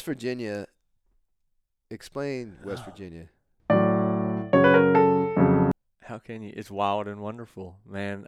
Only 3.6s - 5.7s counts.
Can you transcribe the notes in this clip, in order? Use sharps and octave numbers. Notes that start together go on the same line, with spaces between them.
A2 F#3 D5
F#2 C#3 F#3 C#5
B4
A#4
A4
F2 C#3 F#3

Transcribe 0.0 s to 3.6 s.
Virginia. Explain West Virginia.